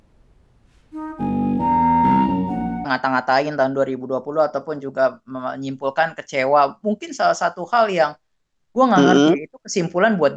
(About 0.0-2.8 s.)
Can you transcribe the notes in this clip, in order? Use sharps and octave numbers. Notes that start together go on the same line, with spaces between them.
D#4
G1 G#5
E2 A#5
C2
F#2
A#1 F#5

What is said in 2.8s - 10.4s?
ngata-ngatain tahun 2020 ataupun juga menyimpulkan kecewa, mungkin salah satu hal yang gua nggak ngerti Mm-mm. itu kesimpulan buat